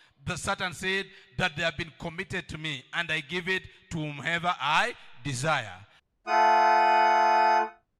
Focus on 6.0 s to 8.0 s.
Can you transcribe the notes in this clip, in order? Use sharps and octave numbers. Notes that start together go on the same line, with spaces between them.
A3 F4 F#5 D#6